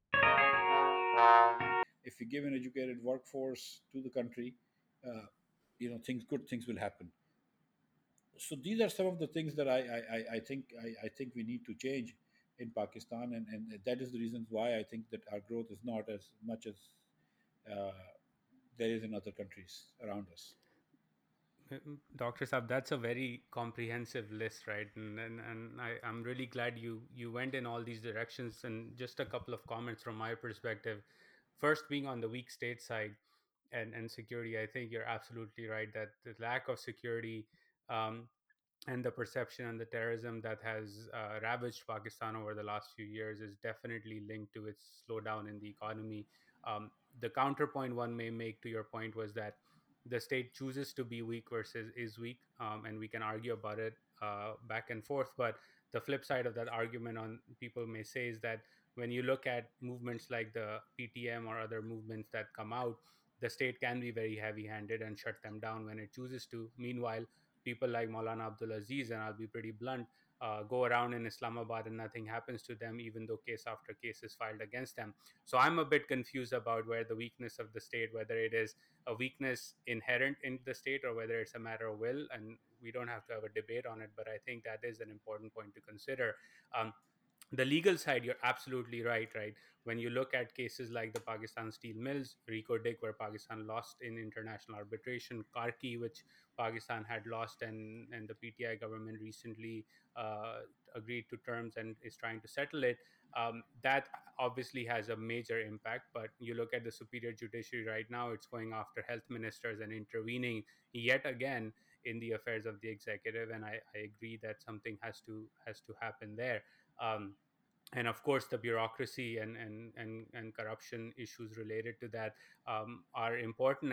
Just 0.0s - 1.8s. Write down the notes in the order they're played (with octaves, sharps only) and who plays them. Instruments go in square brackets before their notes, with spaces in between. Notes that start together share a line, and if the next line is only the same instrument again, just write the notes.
[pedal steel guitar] C#5
[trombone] C#3 [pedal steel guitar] A#4 D#5
[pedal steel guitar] G#4 C#5
F#4 A#4
[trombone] C#3
A#2
[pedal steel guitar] F#4 A#4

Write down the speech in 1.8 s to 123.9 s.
if you give an educated workforce to the country uh, you know things good things will happen. So these are some of the things that I I, I I think I, I think we need to change in Pakistan, and, and that is the reasons why I think that our growth is not as much as uh, there is in other countries around us. Dr. Saab, that's a very comprehensive list, right? And and, and I, I'm really glad you you went in all these directions. And just a couple of comments from my perspective. First, being on the weak state side and and security, I think you're absolutely right that the lack of security um, and the perception and the terrorism that has uh, ravaged Pakistan over the last few years is definitely linked to its slowdown in the economy. Um, the counterpoint one may make to your point was that the state chooses to be weak versus is weak, um, and we can argue about it uh, back and forth. But the flip side of that argument on people may say is that when you look at movements like the PTM or other movements that come out, the state can be very heavy handed and shut them down when it chooses to. Meanwhile, people like Maulana Abdul Aziz, and I'll be pretty blunt, uh, go around in Islamabad and nothing happens to them, even though case after case is filed against them. So I'm a bit confused about where the weakness of the state, whether it is a weakness inherent in the state or whether it's a matter of will. And we don't have to have a debate on it, but I think that is an important point to consider. Um, the legal side you're absolutely right right? When you look at cases like the pakistan steel mills Reko Diq where pakistan lost in international arbitration Karkey which pakistan had lost and and the pti government recently uh, agreed to terms and is trying to settle it um, that obviously has a major impact. But you look at the superior judiciary right now it's going after health ministers and intervening yet again in the affairs of the executive. And i, I agree that something has to has to happen there um, and of course the bureaucracy and and and, and corruption issues related to that um, are important.